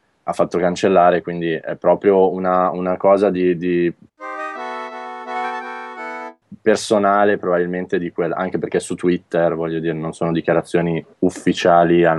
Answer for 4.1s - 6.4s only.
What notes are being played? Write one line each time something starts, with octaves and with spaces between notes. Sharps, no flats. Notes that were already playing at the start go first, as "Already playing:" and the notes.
D#4 G4 C5
D#5
B3 F#4 A4 E5
B3 F#4 A4
B3 F#4 A4 E5
F#5
G5
A5
B3 F#4 A4 G5
B3 E4 A4 F#5